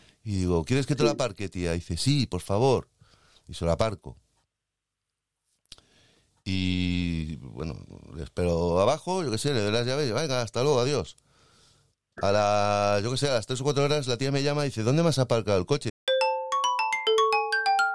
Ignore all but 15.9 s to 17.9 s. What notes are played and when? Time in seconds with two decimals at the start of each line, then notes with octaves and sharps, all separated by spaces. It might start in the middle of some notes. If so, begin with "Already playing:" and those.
16.08 C5
16.21 A5
16.52 C#6
16.64 B5
16.79 A5
16.93 C7
17.07 A4
17.18 C#6
17.33 G#5
17.52 G6
17.66 G5
17.79 F6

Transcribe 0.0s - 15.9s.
Y digo, ¿quieres que te la aparque, tía? Y dice, sí, por favor. Y se la aparco. Y bueno, le espero abajo, yo qué sé, le doy las llaves y venga, hasta luego, adiós. A la, yo qué sé, a las tres o cuatro horas la tía me llama y dice, ¿dónde me has aparcado el coche?